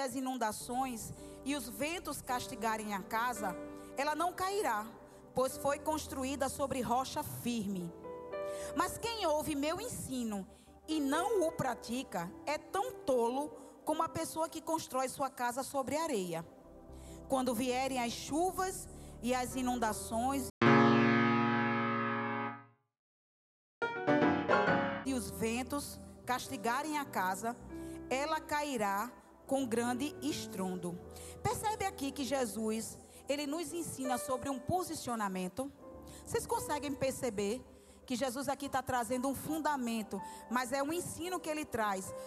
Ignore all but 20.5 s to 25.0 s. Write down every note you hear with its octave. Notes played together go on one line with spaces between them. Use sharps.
A#2 C#3
A#4
F#4
D3 B3 D4 F#4 D5
F#2 D3 E3 A#3 B3
G3 A#3 G#4 C5 C#6 F6
B1 G#2 F3 C#4 F#6